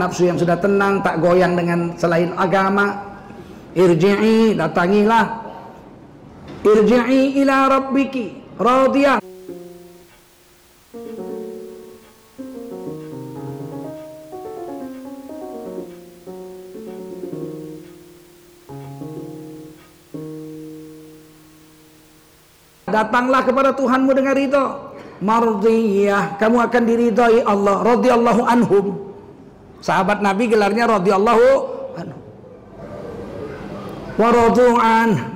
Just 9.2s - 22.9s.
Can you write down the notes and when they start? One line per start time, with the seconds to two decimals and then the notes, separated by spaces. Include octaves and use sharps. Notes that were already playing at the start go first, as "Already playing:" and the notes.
Already playing: F#3
9.49 F3
10.94 A#3
11.05 A3
11.18 F#3
11.29 A3
12.38 C4
12.54 A#3
12.71 F#3
12.87 D#3
13.11 C3
13.36 C#3
13.47 C#3
13.60 D#3
13.72 C#4
13.84 D#4
14.32 F#4
14.45 A4
14.56 F4
14.68 C#4
14.80 C4
15.05 C#4
15.29 D#4
15.41 F#4
15.53 A#3
15.65 F#3
15.78 F3
16.27 F#3
16.74 A3
16.86 F#3
16.98 F#3
17.11 F3
17.23 F3
17.32 D#3
17.41 F3
18.69 C#3
18.84 C#3
19.01 D#3
19.16 F3
20.14 D#3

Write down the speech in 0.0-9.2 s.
nafsu yang sudah tenang tak goyang dengan selain agama. irji'i datangilah. irji'i ila rabbiki radiyah